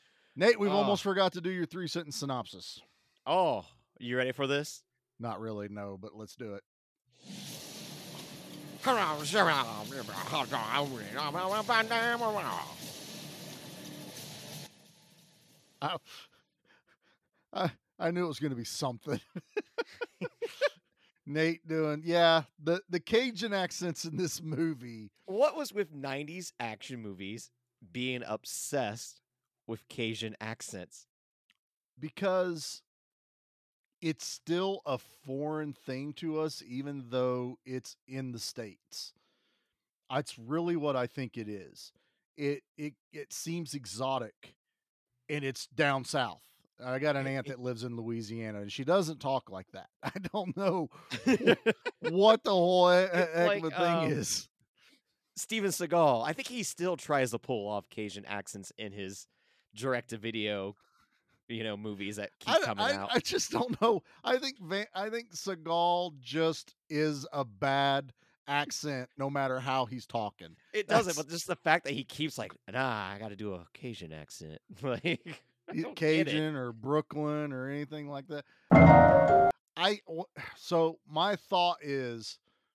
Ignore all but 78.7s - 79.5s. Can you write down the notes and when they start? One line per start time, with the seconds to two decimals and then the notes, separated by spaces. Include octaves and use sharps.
78.71 F#1 E2 A2 D4 E5 C7
78.86 D5 D#5 F5 F#5 A#5
79.11 C#5
79.28 G4 F5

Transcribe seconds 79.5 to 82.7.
I so my thought is